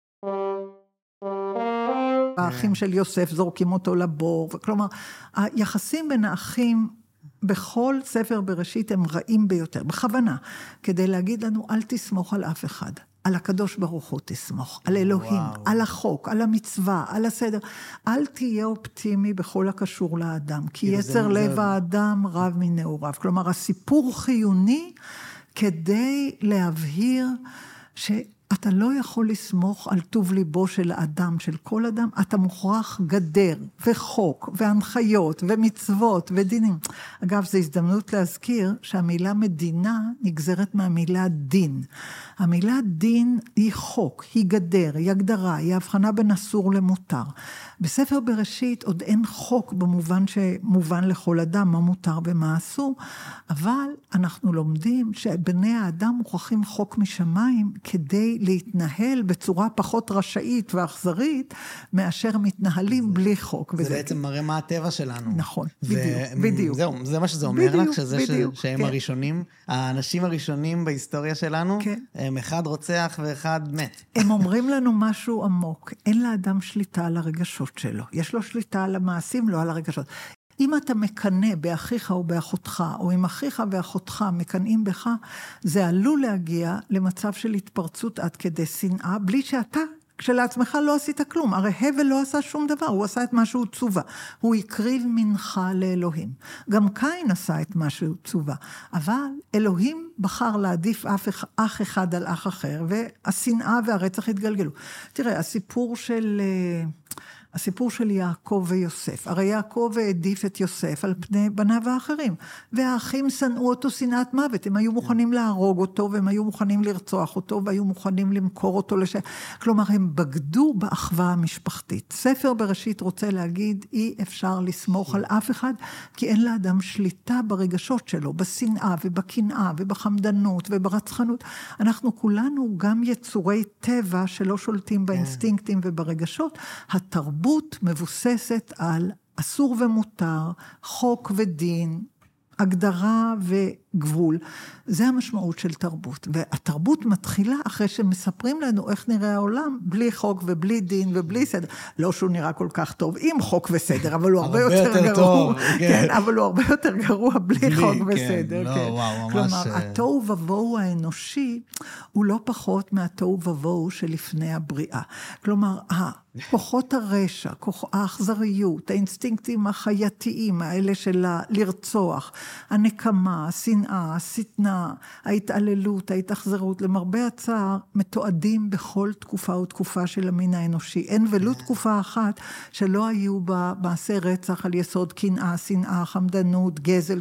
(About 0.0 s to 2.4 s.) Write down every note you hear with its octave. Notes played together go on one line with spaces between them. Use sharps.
G3
G3
A#3
C4